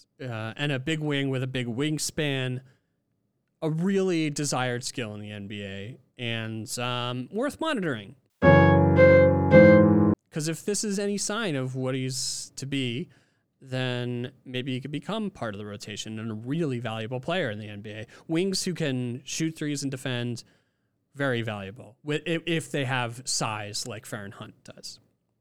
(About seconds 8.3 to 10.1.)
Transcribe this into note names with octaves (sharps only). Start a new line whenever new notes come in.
F#2 C#3 E3 C#5
C5
G#2 E3 G#3 C5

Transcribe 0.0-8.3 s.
uh, and a big wing with a big wingspan, a really desired skill in the NBA, and um, worth monitoring.